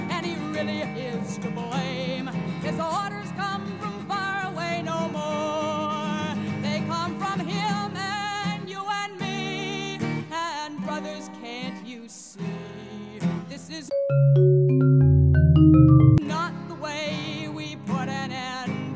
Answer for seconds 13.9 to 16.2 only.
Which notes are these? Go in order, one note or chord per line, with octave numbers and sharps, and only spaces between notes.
C#5
C#3
F#4
C4
C#3
E2
D#3
D#4
C3
D6
A2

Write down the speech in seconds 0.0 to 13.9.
and he really is is